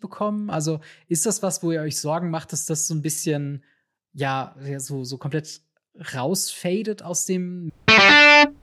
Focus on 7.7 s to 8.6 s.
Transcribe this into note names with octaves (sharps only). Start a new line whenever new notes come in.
A3
G3
D4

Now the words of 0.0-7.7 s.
bekommen. Also ist das was, wo ihr euch Sorgen macht, dass das so ein bisschen ja, so, so komplett rausfadet aus dem